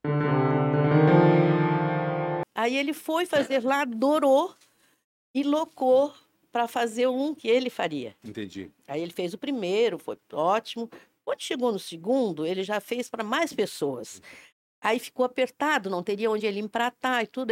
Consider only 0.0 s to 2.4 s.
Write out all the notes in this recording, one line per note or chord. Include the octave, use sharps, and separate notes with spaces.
D3
D3
C3
D3
D3
D3
D#3
F3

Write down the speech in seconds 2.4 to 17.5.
Aí ele foi fazer lá, adorou e locou para fazer um que ele faria. Entendi. Aí ele fez o primeiro, foi ótimo. Quando chegou no segundo, ele já fez para mais pessoas. Aí ficou apertado, não teria onde ele empratar e tudo.